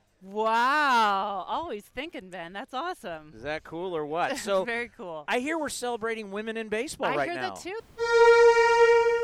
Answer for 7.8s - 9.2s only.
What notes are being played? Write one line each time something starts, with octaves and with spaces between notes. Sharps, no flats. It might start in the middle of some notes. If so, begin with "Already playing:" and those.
A#4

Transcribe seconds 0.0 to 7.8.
Wow. Always thinking, Ben. That's awesome. Is that cool or what? So very cool. I hear we're celebrating women in baseball I right now. I hear that too.